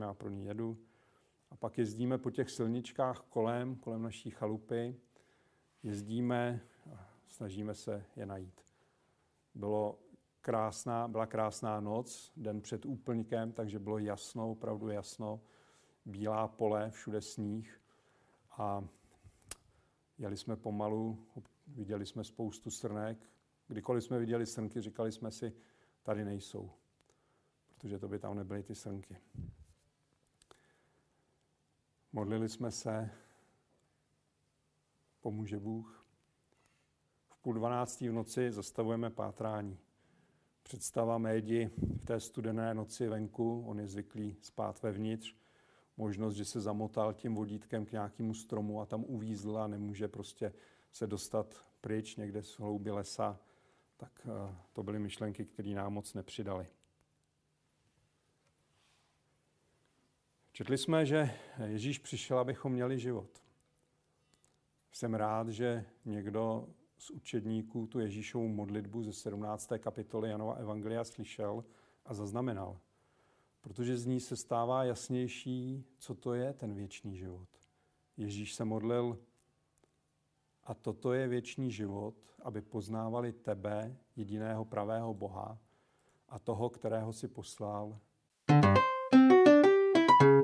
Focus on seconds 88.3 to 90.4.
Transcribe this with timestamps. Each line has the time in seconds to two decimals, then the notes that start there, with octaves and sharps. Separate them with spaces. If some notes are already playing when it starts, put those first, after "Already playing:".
88.49 D3
88.63 G2
88.76 C5
89.13 C4
89.30 F#4
89.46 D4
89.64 G4
89.95 E4
90.08 B5
90.20 C#3